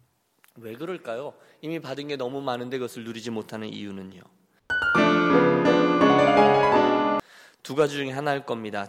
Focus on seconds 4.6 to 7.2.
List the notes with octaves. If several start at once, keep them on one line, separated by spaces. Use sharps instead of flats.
F#6
F6
F3 A3 D4 D6
C#3 F3 B3
F3 B3 D4
C#3 G#3 D4 C#6
F#5
D5
F5
C#3 G#3 C#4 G#5
F#5
G#5
B5
B2 G#3 D4 A5